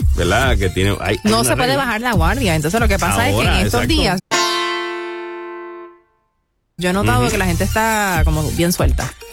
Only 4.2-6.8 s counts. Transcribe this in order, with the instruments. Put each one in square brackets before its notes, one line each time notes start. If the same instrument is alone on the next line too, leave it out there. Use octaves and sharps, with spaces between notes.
[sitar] A3 F4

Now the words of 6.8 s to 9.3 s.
yo he notado que la gente está como bien suelta.